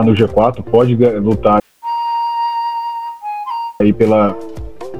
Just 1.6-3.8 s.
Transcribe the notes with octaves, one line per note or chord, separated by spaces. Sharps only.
A#5
G#5
C6
A#5